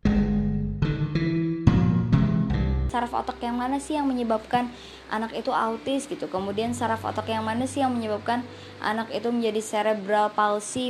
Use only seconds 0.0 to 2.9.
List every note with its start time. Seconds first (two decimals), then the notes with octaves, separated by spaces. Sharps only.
0.05 G1 G#3
0.82 D3 D#3
1.15 E3
1.67 A#2 F3 F#3
2.12 C3 E3 G#3
2.50 C2 G2